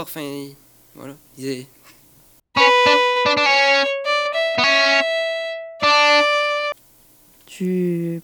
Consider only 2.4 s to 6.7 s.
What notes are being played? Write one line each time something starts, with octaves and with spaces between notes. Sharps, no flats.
C#4 B4
D4
D4
D4
C#4 C#5
D5
E5
B3
C#4 E5
D4 D5